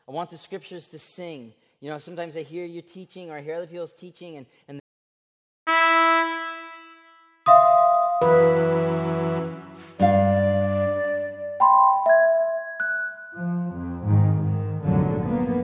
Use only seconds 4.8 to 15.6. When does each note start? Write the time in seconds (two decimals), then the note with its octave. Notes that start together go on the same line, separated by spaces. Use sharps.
5.68 E4
7.46 E5 F5 C6 D#6
8.22 F#2 E3 B4
9.99 G2 D5 F5
11.60 G5 B5 C6
12.06 E5 G#6
12.80 F#6
13.37 F3
13.73 F2
14.05 G#2 D#3
14.37 G#2 D#3
14.85 F1 A#1 G#2 D3 F#3
15.25 A#3 B3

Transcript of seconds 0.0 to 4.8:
I want the scriptures to sing. You know, sometimes I hear you teaching or I hear other people's teaching and, and